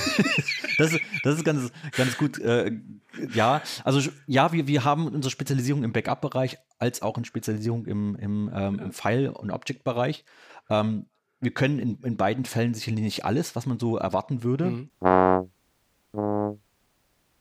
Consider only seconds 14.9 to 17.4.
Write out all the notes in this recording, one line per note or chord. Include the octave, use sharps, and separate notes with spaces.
F#2
G#2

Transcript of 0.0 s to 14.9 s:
das, ist, das ist ganz, ganz gut. Äh, ja, also ja, wir, wir haben unsere Spezialisierung im Backup-Bereich als auch in Spezialisierung im, im, ähm, im File- und Object-Bereich. Ähm, wir können in, in, beiden Fällen sicherlich nicht alles, was man so erwarten würde, mhm.